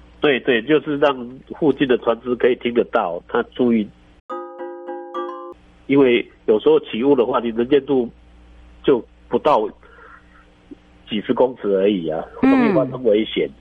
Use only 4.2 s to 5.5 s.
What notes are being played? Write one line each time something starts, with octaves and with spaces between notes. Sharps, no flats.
D4 F4 C5 D#6
D4 F4 C5
D4 F4 C5
D4 F4 C5 D6
C6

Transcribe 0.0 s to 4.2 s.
对对，就是让附近的船只可以听得到，他注意，